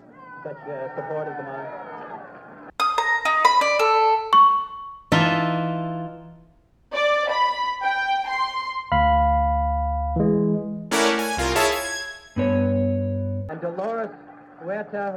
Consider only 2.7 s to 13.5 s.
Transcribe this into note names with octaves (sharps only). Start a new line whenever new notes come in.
D#6
A#5
D#4
B5
D5
A4
C#6
E3 D#4 F4 E5 A5
D5
B5
G5
C6
D2 F5 B5
E3 G#3
A3 C#4 E4 A#4 D5 F#5
G#5
C2 F4 A#4
E4 G#4 C#5 E5 F5 A5
G#6
G2 B3 C#5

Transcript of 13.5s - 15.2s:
And Dolores Huerta,